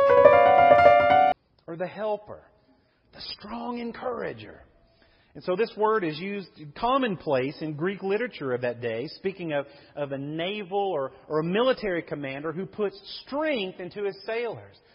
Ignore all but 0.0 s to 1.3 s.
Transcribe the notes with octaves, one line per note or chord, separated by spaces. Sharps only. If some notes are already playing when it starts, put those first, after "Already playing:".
Already playing: C#5
B4
C#5
D5
F5
F#5
F5
D5
F5
D5
F5
F#5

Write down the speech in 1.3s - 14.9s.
or the Helper, the strong encourager. And so this word is used commonplace in Greek literature of that day, speaking of, of a naval or, or a military commander who puts strength into his sailors